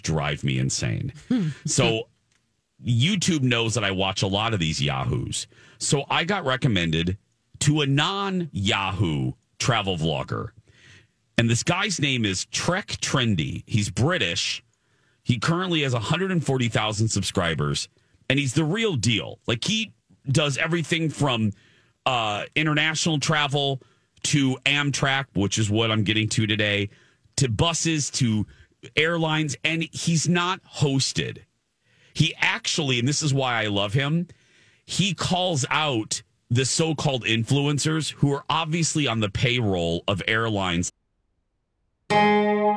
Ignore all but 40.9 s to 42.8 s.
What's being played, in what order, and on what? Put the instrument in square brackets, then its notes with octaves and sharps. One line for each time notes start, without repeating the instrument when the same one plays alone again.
[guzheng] G#3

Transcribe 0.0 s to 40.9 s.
drive me insane. so YouTube knows that I watch a lot of these Yahoos. So I got recommended to a non Yahoo travel vlogger. And this guy's name is Trek Trendy. He's British. He currently has 140,000 subscribers and he's the real deal. Like he does everything from uh, international travel to Amtrak, which is what I'm getting to today, to buses to airlines. And he's not hosted he actually, and this is why I love him, he calls out the so called influencers who are obviously on the payroll of airlines